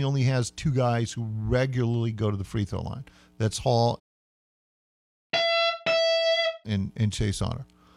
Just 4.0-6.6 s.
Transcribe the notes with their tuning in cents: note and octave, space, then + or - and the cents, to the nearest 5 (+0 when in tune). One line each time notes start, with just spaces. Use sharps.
E5 +35
E5 +0